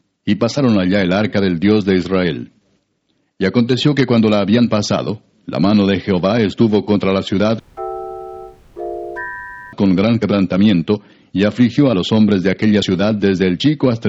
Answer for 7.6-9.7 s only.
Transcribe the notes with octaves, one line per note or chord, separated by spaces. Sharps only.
F#4 A4 E5 G5 E6
F4 G#4 A#4 D#5 F5
B5 G6 A6 A#6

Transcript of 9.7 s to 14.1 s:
con gran quebrantamiento, y afligió a los hombres de aquella ciudad desde el chico hasta